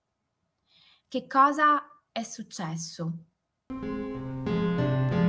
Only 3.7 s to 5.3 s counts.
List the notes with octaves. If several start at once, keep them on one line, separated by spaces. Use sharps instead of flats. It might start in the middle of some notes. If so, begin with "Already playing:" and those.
Already playing: C4
G#3
C3
F3 G#3
C3 D4
F3 G#3